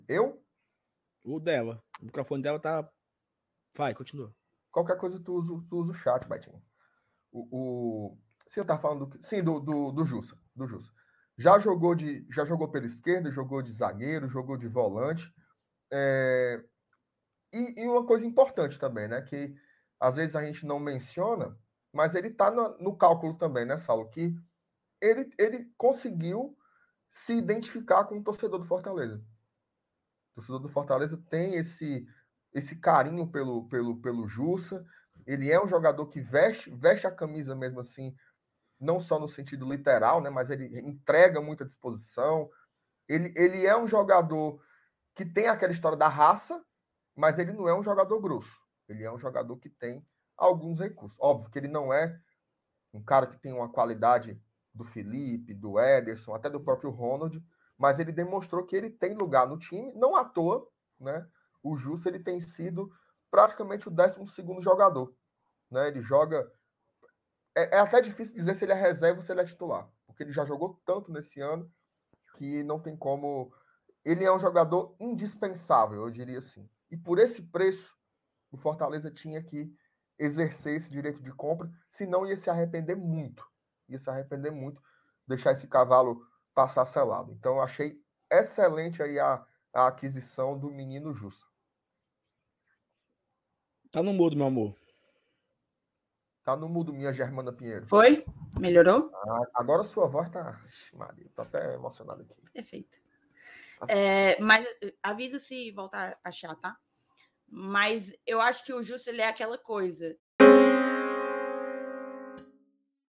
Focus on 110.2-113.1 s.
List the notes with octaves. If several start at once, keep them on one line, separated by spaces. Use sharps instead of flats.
G#3 C4 C#4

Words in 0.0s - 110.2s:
Eu? O dela. O microfone dela tá. Vai, continua. Qualquer coisa tu usa, tu usa o chat, Betinho. O, o... Sim, eu tava falando do... Sim, do, do, do Jussa. Do Jussa. Já jogou de. Já jogou pela esquerda, jogou de zagueiro, jogou de volante. É... E, e, uma coisa importante também, né? Que às vezes a gente não menciona, mas ele está no, no, cálculo também, né, Saulo? Que ele, ele conseguiu se identificar com o torcedor do Fortaleza. O torcedor do Fortaleza tem esse, esse carinho pelo, pelo, pelo Jussa. Ele é um jogador que veste, veste a camisa mesmo assim, não só no sentido literal, né, mas ele entrega muita disposição. Ele, ele é um jogador que tem aquela história da raça, mas ele não é um jogador grosso. Ele é um jogador que tem alguns recursos. Óbvio que ele não é um cara que tem uma qualidade do Felipe, do Ederson, até do próprio Ronald, mas ele demonstrou que ele tem lugar no time, não à toa, né? O Justo ele tem sido praticamente o 12 jogador, né? Ele joga é, é, até difícil dizer se ele é reserva ou se ele é titular, porque ele já jogou tanto nesse ano que não tem como. Ele é um jogador indispensável, eu diria assim. E por esse preço, o Fortaleza tinha que exercer esse direito de compra, senão ia se arrepender muito. Ia se arrepender muito deixar esse cavalo passar selado. Então, eu achei excelente aí a, a aquisição do menino Jussa. Tá no mudo, meu amor. Tá no mudo, minha Germana Pinheiro. Foi? Melhorou? Ah, agora sua voz tá. Maria, tô até emocionado aqui. Perfeito. Tá é, mas avisa se voltar a achar, tá? Mas eu acho que o Justo ele é aquela coisa.